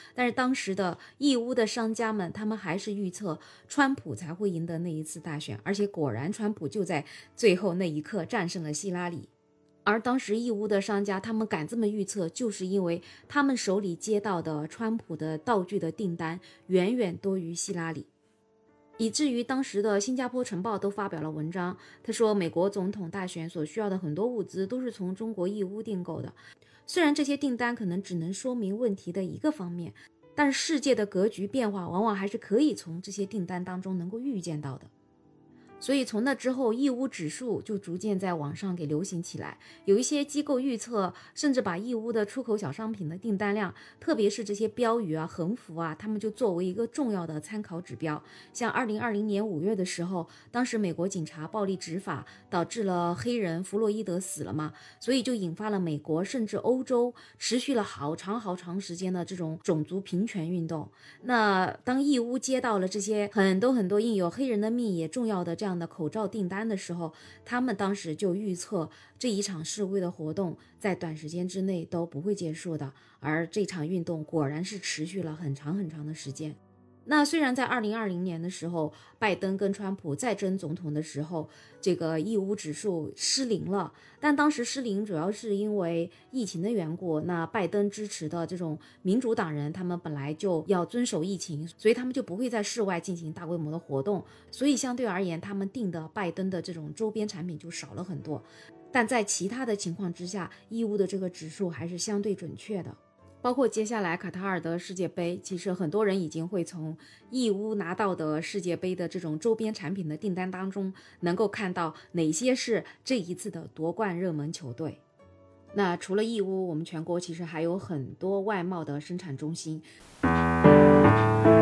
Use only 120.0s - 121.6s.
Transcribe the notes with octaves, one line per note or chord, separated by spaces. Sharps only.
E2
D3 G3 D4
A2
E3 A3 E4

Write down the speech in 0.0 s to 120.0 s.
但是当时的义乌的商家们，他们还是预测川普才会赢得那一次大选。而且果然，川普就在最后那一刻战胜了希拉里。而当时义乌的商家，他们敢这么预测，就是因为他们手里接到的川普的道具的订单远远多于希拉里，以至于当时的《新加坡晨报》都发表了文章，他说美国总统大选所需要的很多物资都是从中国义乌订购的。虽然这些订单可能只能说明问题的一个方面，但世界的格局变化往往还是可以从这些订单当中能够预见到的。所以从那之后，义乌指数就逐渐在网上给流行起来。有一些机构预测，甚至把义乌的出口小商品的订单量，特别是这些标语啊、横幅啊，他们就作为一个重要的参考指标。像二零二零年五月的时候，当时美国警察暴力执法，导致了黑人弗洛伊德死了嘛，所以就引发了美国甚至欧洲持续了好长好长时间的这种种族平权运动。那当义乌接到了这些很多很多印有黑人的命也重要的这样。的口罩订单的时候，他们当时就预测这一场示威的活动在短时间之内都不会结束的，而这场运动果然是持续了很长很长的时间。那虽然在二零二零年的时候，拜登跟川普再争总统的时候，这个义乌指数失灵了，但当时失灵主要是因为疫情的缘故。那拜登支持的这种民主党人，他们本来就要遵守疫情，所以他们就不会在室外进行大规模的活动，所以相对而言，他们订的拜登的这种周边产品就少了很多。但在其他的情况之下，义乌的这个指数还是相对准确的。包括接下来卡塔尔的世界杯，其实很多人已经会从义乌拿到的世界杯的这种周边产品的订单当中，能够看到哪些是这一次的夺冠热门球队。那除了义乌，我们全国其实还有很多外贸的生产中心，